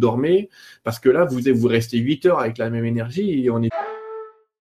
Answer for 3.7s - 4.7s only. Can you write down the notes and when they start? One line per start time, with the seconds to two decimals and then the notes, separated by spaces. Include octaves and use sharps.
3.71 E5
3.77 G#5
3.83 A4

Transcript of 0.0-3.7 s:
dormez, parce que là, vous, vous restez 8 heures avec la même énergie et on n'est